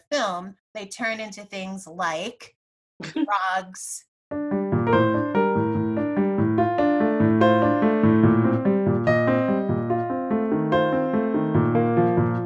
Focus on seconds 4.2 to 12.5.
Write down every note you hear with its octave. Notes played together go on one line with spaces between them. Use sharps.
D4
G3
A#2
A#4
A2 C5
D4
G3 A#4
A2
A2
D4
G3
A2
F4
D4
A3
A2
F4 C5
D4
A3
A2
A#2
C4
G3
A#2
A#2 D#5
C4
G3
A#2
F4
C4
A3
D#3
F4 C5
C4
A3
D#3
A#2
A#3
F3
A#2